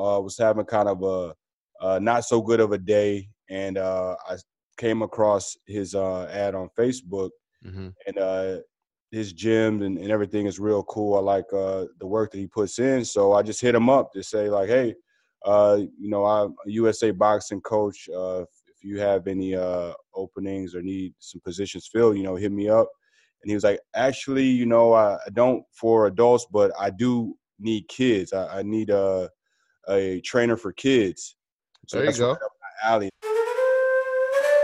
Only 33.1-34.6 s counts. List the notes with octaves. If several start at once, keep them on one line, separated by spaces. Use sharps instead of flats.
A4
A#4
B4
C5
C#5
D5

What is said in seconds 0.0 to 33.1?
Uh, was having kind of a uh, not so good of a day, and uh, I came across his uh, ad on Facebook, mm-hmm. and uh, his gym and, and, everything is real cool. I like uh, the work that he puts in, so I just hit him up to say like, hey, uh, you know, I'm a USA boxing coach. Uh, if you have any uh, openings or need some positions filled, you know, hit me up. And he was like, actually, you know, I, I don't for adults, but I do need kids. I, I need a a trainer for kids. So there you go alley.